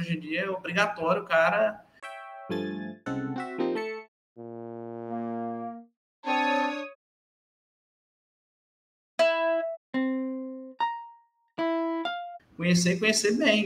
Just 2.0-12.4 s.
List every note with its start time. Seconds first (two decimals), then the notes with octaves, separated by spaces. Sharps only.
2.03 C#5 E5 G5
2.49 G2 F3 A3 G#5 A6
3.06 C2 C#3 G#3 C4 A4 F#5
3.36 C4 F#4 E5
3.58 F3 G3 A#3 C4 D#4
3.75 A3 E5 A5 C#7
4.38 A#2
5.09 A#3
6.26 C4 D4 C#5 A5 D#6
9.19 E4
9.94 C4
10.80 A#5
11.59 E4
12.05 F5